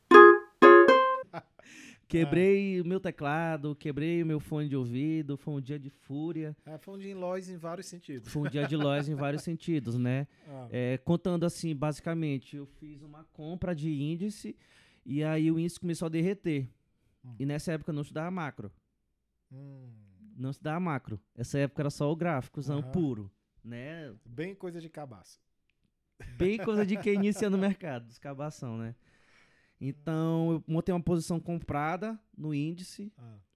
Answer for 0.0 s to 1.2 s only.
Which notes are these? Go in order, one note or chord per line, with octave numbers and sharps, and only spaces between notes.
F4 G#4
F4 G#4 C#5
C5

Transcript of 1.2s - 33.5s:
quebrei o meu teclado, quebrei o meu fone de ouvido. Foi um dia de fúria. É, foi um dia em Lois em vários sentidos. Foi um dia de lojas em vários sentidos, né? Ah, É, contando assim, basicamente, eu fiz uma compra de índice e aí o índice começou a derreter. E nessa época eu não estudava macro. hum, Não estudava macro. Essa época era só o gráficozão Aham. puro. Né? bem coisa de cabaço. Bem coisa de quem inicia no mercado, descabação, né? Então eu montei uma posição comprada no índice Ah,